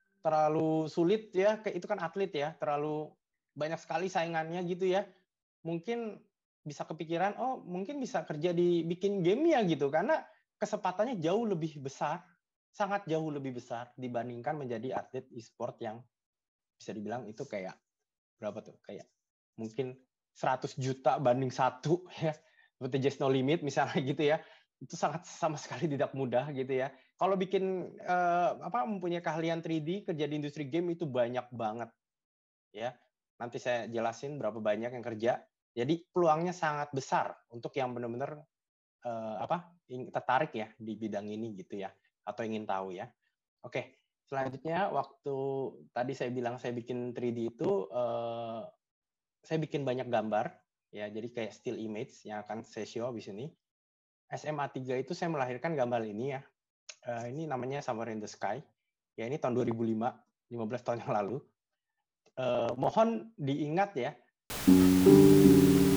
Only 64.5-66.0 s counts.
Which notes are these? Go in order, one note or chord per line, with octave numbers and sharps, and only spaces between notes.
F#2
D3 G3
F#2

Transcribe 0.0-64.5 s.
terlalu sulit ya, itu kan atlet ya, terlalu banyak sekali saingannya gitu ya. Mungkin bisa kepikiran, oh mungkin bisa kerja di bikin game ya gitu, karena kesempatannya jauh lebih besar, sangat jauh lebih besar dibandingkan menjadi atlet e-sport yang bisa dibilang itu kayak berapa tuh? Kayak mungkin 100 juta banding satu ya. Seperti just no limit misalnya gitu ya. Itu sangat sama sekali tidak mudah gitu ya. Kalau bikin eh, apa mempunyai keahlian 3D kerja di industri game itu banyak banget ya. Nanti saya jelasin berapa banyak yang kerja. Jadi peluangnya sangat besar untuk yang benar-benar eh, apa tertarik ya di bidang ini gitu ya atau ingin tahu ya. Oke Selanjutnya waktu tadi saya bilang saya bikin 3D itu uh, saya bikin banyak gambar ya. Jadi kayak still image yang akan saya show di sini. SMA 3 itu saya melahirkan gambar ini ya. Uh, ini namanya Somewhere in the Sky. Ya ini tahun 2005 15 tahun yang lalu. Uh, mohon diingat ya